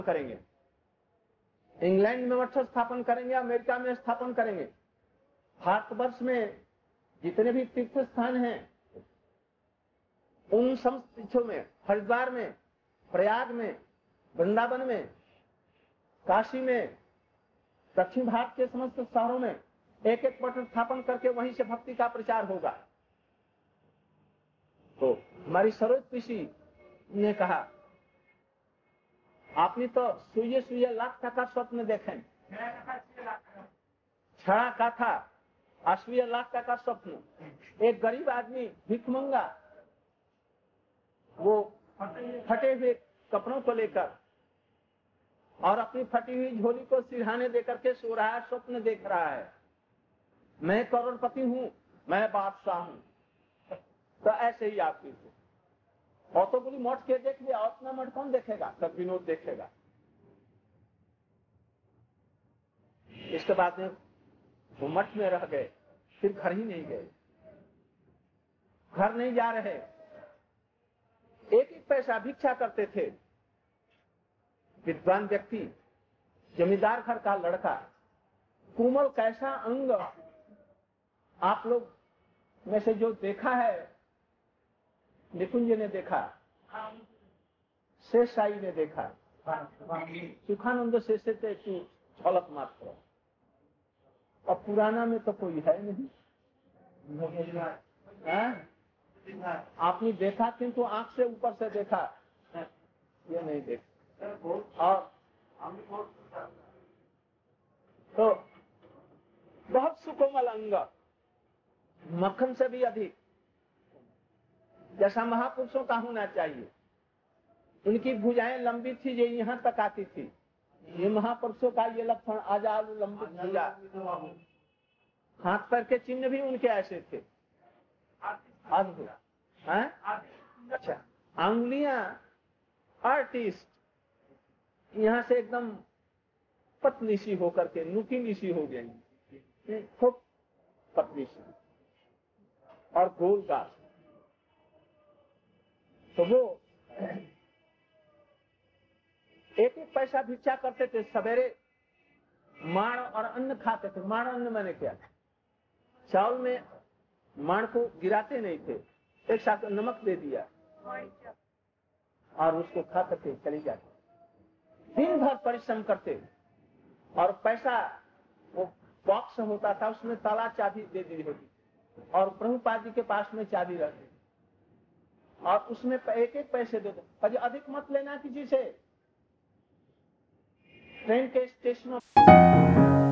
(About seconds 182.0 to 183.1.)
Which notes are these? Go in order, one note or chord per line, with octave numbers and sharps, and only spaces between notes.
G#5
F2 D#5 F#5
F#1
C#3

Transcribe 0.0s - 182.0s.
करेंगे। इंग्लैंड में मठ स्थापन करेंगे, अमेरिका में स्थापन करेंगे। भारतवर्ष में जितने भी तीर्थ स्थान हैं उन तीर्थों में, हरिद्वार में, प्रयाग में, वृंदावन में, काशी में, दक्षिण भारत के समस्त शहरों में एक एक मठ स्थापन करके वहीं से भक्ति का प्रचार होगा। तो हमारी सरोज पिशी ने कहा, आपने तो सुइये सुइये लाख का स्वप्न देखे। छड़ा का था अश्वीय लाख का स्वप्न। एक गरीब आदमी भिकमंगा वो फटे हुए कपड़ों को लेकर और अपनी फटी हुई झोली को सिरहाने देकर के सो रहा है, स्वप्न देख रहा है। मैं करोड़पति हूँ, मैं बादशाह हूँ। तो ऐसे ही आप और तो बोली मठ के देख लिया और अपना मठ कौन देखेगा? सब विनोद देखेगा। इसके बाद में वो मठ में रह गए, फिर घर ही नहीं गए। घर नहीं जा रहे। एक एक पैसा भिक्षा करते थे। विद्वान व्यक्ति जमींदार घर का लड़का कोमल कैसा अंग आप लोग में से जो देखा है निकुंज ने देखा शेष साई ने देखा। सुखानंद शेष थे झलक मात्र और पुराना में तो कोई है नहीं। आपने देखा किंतु आँख से ऊपर से देखा। ये नहीं देख। और तो बहुत सुकोमल अंग, मक्खन से भी अधिक। जैसा महापुरुषों का होना चाहिए। उनकी भुजाएँ लंबी थी जो यहाँ तक आती थी। ये महापुरुषों का ये लक्षण आज़ाद लंबित भुजा। हाथ पैर के चिन्ह भी उनके ऐसे थे। अद्भुत अच्छा अंगुलियाँ आर्टिस्ट यहाँ से एकदम पतली सी होकर के नुकीली सी हो गई। खूब पतली सी और गोल गाछ तो वो एक एक पैसा भिक्षा करते थे? सवेरे माण और अन्न खाते थे। माण अन्न मैंने क्या चावल में माण को गिराते नहीं थे। एक साथ नमक दे दिया। और उसको खा करके चली जाती। दिन भर परिश्रम करते। और पैसा वो बॉक्स होता था, उसमें ताला चाबी दे दी होती। और प्रभुपाद जी के पास में चाबी रहती और उसमें एक एक पैसे दे दो। अधिक मत लेना किसी से। ट्रेन के स्टेशनों